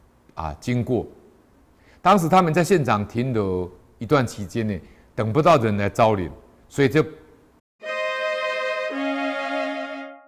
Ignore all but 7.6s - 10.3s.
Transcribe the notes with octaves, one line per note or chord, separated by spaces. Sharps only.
C5 D#5
C#4 D#5 F5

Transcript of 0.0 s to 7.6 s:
啊经过。当时他们在现场停留一段期间呢，等不到人来招领，所以就